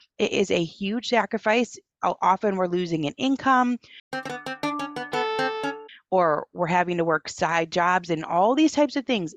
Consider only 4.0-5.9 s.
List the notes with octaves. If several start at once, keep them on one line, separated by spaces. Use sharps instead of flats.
C4
C4
B3
C4
D4
C#4
B3
B3 A4
C4
C#4